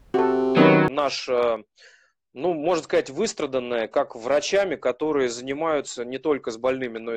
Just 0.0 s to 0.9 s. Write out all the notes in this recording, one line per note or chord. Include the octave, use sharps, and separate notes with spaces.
C3 F#4 A4
D#3 F#3 B3 C#4 B4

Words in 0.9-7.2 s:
наша, ну, можно сказать, выстраданная, как врачами, которые занимаются не только с больными, но